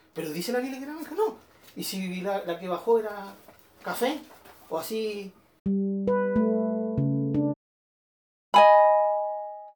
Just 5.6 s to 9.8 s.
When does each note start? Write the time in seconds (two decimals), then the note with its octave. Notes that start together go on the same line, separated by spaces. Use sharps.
5.66 G3
6.08 B4
6.36 A3
6.98 C#3
7.34 D4
8.54 D#5 G#5 B5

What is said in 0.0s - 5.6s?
Pero dice la Biblia que era blanca, no. Y si la, la que bajó era café, o así,